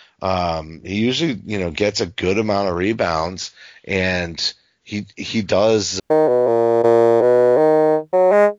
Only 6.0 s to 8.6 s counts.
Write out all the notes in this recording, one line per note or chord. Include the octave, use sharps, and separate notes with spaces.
D#3
B2
A#2
A#2
B2
D#3
F#3
G#3